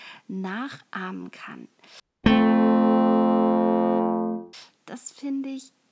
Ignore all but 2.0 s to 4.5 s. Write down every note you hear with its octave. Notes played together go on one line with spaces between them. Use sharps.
F2 A3 C4